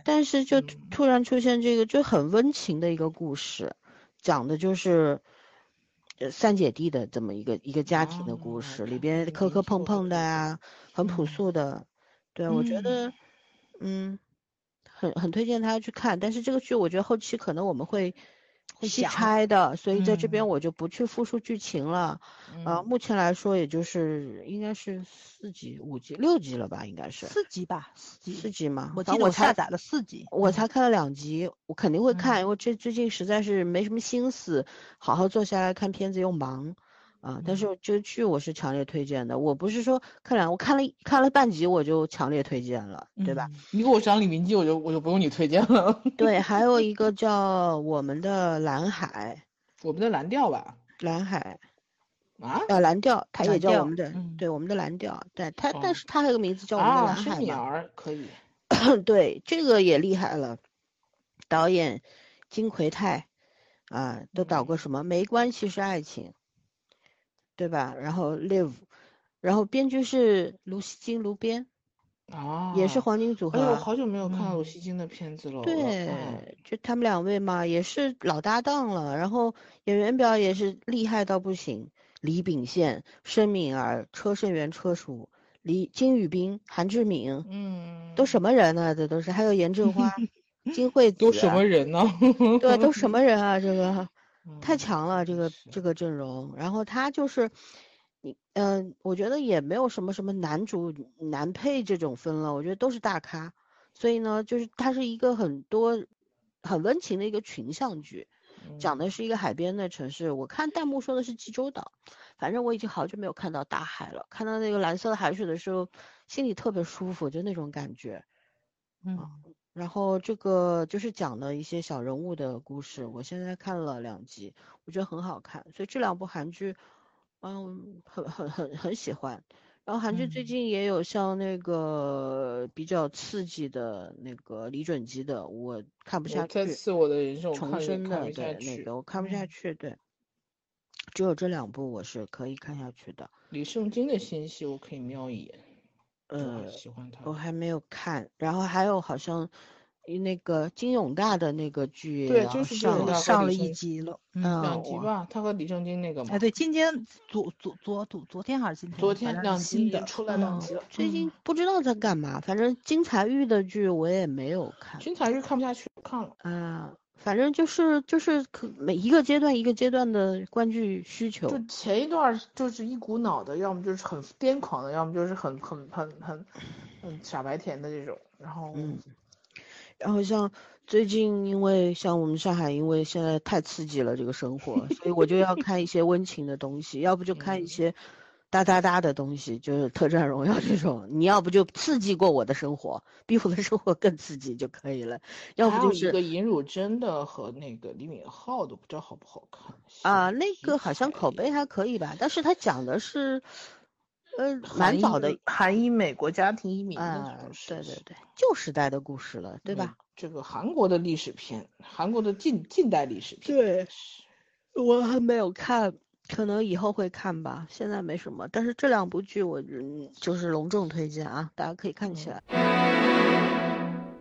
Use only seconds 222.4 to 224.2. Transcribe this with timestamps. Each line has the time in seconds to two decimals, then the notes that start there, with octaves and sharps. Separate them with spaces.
222.51 F3 A3 B3 C#4 E4 F#4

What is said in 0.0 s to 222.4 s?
但是就 突然出现这个就很温情的一个故事，讲的就是。三姐弟的这么一个一个家庭的故事，里边磕磕碰碰的呀，很朴素的，对我觉得，嗯，很很推荐大家去看。但是这个剧我觉得后期可能我们会西会去拆的，所以在这边嗯我就不去复述剧情了。啊，嗯目前来说也就是应该是四集、五集、六集了吧，应该是四集吧，四集。四集嘛。我记得我下载了四集。我才看了两集，我肯定会看，嗯因为这最近实在是没什么心思好好坐下来看片子，又忙啊。但嗯是这个剧我是强烈推荐的，我不是说看两，我看了看了半集我就强烈推荐了，对吧？嗯？你给我讲李明基，我就我就不用你推荐了。对，还有一个叫我们的蓝海，我们的蓝调吧？蓝海啊呃蓝调，它也叫我们的，嗯对我们的蓝调，对它，哦但是它还有个名字叫我们的啊，蓝海可以。对，这个也厉害了，导演金奎泰啊，都导过什么？没关系是爱情，对吧？然后 Live，然后编剧是卢锡金、卢编，啊，也是黄金组合哎呦，啊。好久没有看嗯鲁西金的片子了。嗯对，就他们两位嘛，也是老搭档了。然后演员表也是厉害到不行，李秉宪、申敏儿、车胜元、车叔、李金宇彬、韩志敏，嗯，都什么人呢？这都是，还有严正花、金惠子，都什么人呢？对，都什么人啊？这个嗯太强了，这个这个阵容。然后他就是，你嗯、我觉得也没有什么什么男主男配这种分了，我觉得都是大咖。所以呢，就是它是一个很多很温情的一个群像剧，讲的是一个海边的城市。我看弹幕说的是济州岛，反正我已经好久没有看到大海了。看到那个蓝色的海水的时候，心里特别舒服，就那种感觉。嗯然后这个就是讲了一些小人物的故事，我现在看了两集，我觉得很好看，所以这两部韩剧，嗯，很很很很喜欢。然后韩剧最嗯近也有像那个比较刺激的那个李准基的，我看不下去再去，次我的人生，重生的。对那个我看不下嗯去，对，只有这两部我是可以看下去的。李圣经的新戏我可以瞄一眼，我呃，喜欢他我。还没有看，然后还有好像那个金永大的那个剧对就是上了上了一集了。两集吧，他和李圣经那个嘛哎，，对，今天昨昨昨昨昨天还是今天？昨天两集的经出来两嗯集了。最近嗯不知道在干嘛，反正金彩玉的剧我也没有看金彩玉看不下去，看了。啊，反正就是就是可每一个阶段一个阶段的观剧需求就前一段就是一股脑的，要么就是很癫狂的，要么就是很很很很很傻白甜的这种。然后，嗯，然后像最近因为像我们上海，因为现在太刺激了这个生活， 所以我就要看一些温情的东西，要不就看一嗯些哒哒哒的东西，就是《特战荣耀》这种。你要不就刺激过我的生活，比我的生活更刺激就可以了，要还有一不就是个尹汝贞的和那个李敏镐的，不知道好不好看啊，那个好像口碑还可以吧，但是他讲的是，呃，蛮早的韩裔美国家庭移民的对对对，旧时代的故事了，对嗯吧？？这个韩国的历史片，韩国的近近代历史片，对，我还没有看，可能以后会看吧，现在没什么。但是这两部剧我嗯就是隆重推荐啊，大家可以看起来。